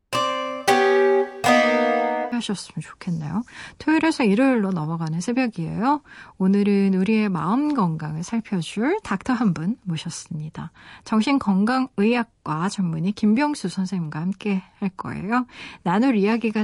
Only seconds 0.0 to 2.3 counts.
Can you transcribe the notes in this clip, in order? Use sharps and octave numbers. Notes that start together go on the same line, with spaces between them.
C4 D5
B3 C#4 G4
A#3 B3 D#4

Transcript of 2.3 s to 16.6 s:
하셨으면 좋겠네요. 토요일에서 일요일로 넘어가는 새벽이에요. 오늘은 우리의 마음 건강을 살펴줄 닥터 한분 모셨습니다. 정신건강의학 과 전문의 김병수 선생님과 함께 할 거예요. 나눌 이야기가